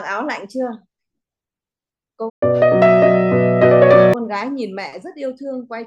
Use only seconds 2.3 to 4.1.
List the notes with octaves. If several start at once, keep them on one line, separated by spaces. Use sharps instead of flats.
B2 D5
D#5
F#3
E5
F#3 D#5
B2
B2 D#5
D5
C#5
F#3 D5